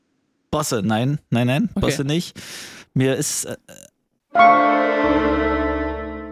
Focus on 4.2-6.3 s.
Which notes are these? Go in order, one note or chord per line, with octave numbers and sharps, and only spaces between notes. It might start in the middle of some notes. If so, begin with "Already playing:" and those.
A3 D4 A#4 C5 F5 C#6
C#2 D#4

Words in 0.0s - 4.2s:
Bosse, nein, nein, nein, Okay. Bosse nicht. Mir ist, äh,